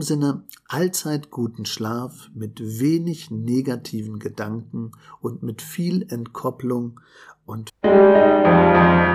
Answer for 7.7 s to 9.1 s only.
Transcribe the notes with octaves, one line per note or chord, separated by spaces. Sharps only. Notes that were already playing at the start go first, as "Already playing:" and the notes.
G3 G#3
D#4
F2 F3
F2